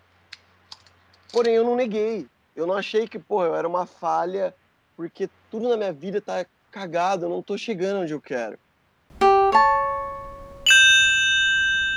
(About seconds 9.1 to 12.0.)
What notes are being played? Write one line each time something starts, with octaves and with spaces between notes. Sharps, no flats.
G4
C#5 A5
G6 E7 F#7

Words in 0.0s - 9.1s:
Porém, eu não neguei. Eu não achei que, porra, eu era uma falha porque tudo na minha vida tá cagado, eu não tô chegando onde eu quero.